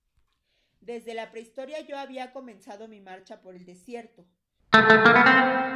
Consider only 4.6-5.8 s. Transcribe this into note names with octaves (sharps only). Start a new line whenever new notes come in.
A3
A3
A#3
B3
C4